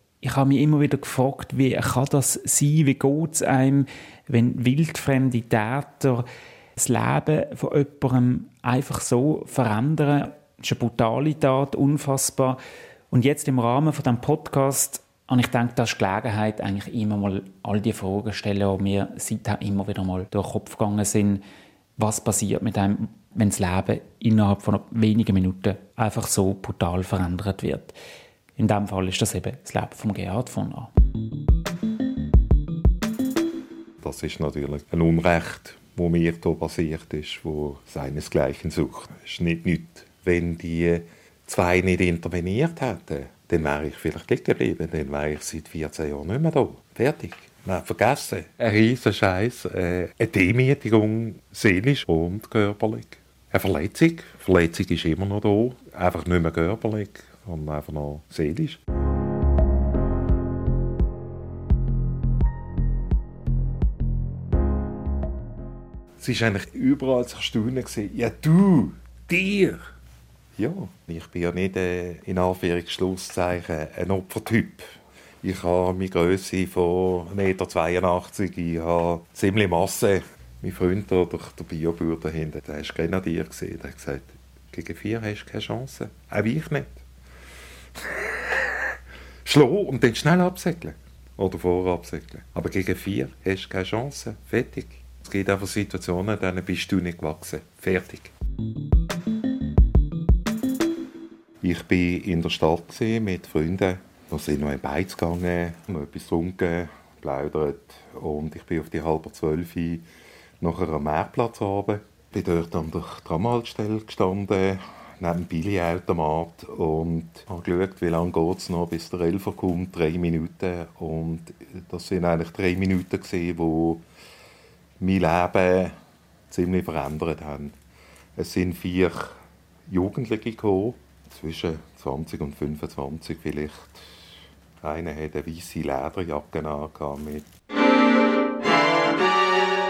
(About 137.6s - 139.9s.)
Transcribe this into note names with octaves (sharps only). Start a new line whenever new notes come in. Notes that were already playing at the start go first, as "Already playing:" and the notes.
A#3 C4 D4 G4 G#4
D3 E3 D4 F5 C6
F#3 G4 D5 F#5 G#5 A#5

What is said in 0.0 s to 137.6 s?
ich habe mich immer wieder gefragt, wie kann das sein, wie geht es einem, wenn wildfremde Täter das Leben von jemandem einfach so verändern. Das ist eine brutale Tat, unfassbar. Und jetzt im Rahmen von diesem Podcast habe ich gedacht, das ist Gelegenheit, eigentlich immer mal all die Fragen stellen, die mir seitdem immer wieder mal durch den Kopf gegangen sind. Was passiert mit einem, wenn das Leben innerhalb von wenigen Minuten einfach so brutal verändert wird? In diesem Fall ist das eben das Leben von Gerhard von A. Das ist natürlich ein Unrecht, wo mir hier passiert ist, wo seinesgleichen sucht. Es ist nicht nichts. Wenn die zwei nicht interveniert hätten, dann wäre ich vielleicht liegen geblieben. Dann wäre ich seit 14 Jahren nicht mehr da. Fertig. Nein, vergessen. Ein riesen Scheiß, äh, eine Demütigung, seelisch und körperlich. Eine Verletzung. Verletzung ist immer noch da, einfach nicht mehr körperlich und einfach noch seelisch. Es war eigentlich überall zu erstaunen. Ja, du, dir! Ja, ich bin ja nicht äh, in Anführungsschlusszeichen ein Opfertyp. Ich habe meine Größe von 1,82 Meter, ich habe ziemlich Masse. Mein Freund, der, der Biobauer dahinter, der war Grenadier, der hat gesagt, gegen vier hast du keine Chance. Auch ich nicht schlagen und dann schnell absäckeln. Oder vorher absäckeln. Aber gegen vier hast du keine Chance. Fertig. Es gibt einfach Situationen, denen bist du nicht gewachsen. Fertig. Ich war in der Stadt mit Freunden. Wir sind noch in Beiz gegangen, noch etwas getrunken, plaudert. Und ich bin auf die halbe zwölf nachher am Meerplatz runter. Ich bin dort an der Tramhaltestelle gestanden, neben dem Billigautomat und habe geschaut, wie lange es noch, bis der Elfer kommt, drei Minuten. Und das sind eigentlich drei Minuten, gewesen, wo mein Leben ziemlich verändert haben. Es sind vier Jugendliche gekommen, zwischen 20 und 25 vielleicht. Einer hatte eine weiße Lederjacke an, mit